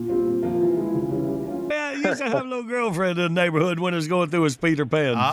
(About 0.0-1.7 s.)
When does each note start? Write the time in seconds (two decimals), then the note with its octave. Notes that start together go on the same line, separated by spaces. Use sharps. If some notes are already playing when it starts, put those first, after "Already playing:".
Already playing: A#2
0.08 G3 C4 F4
0.26 A#2
0.43 F3 A#3 F4
0.60 E3
0.77 G#3 E4
0.94 C#3
1.11 E3 G3 C#4
1.28 G3
1.45 A#3 C#4 F4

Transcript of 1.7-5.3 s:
yeah, he used to have a little girlfriend in the neighborhood when he was going through his Peter Pan Ah.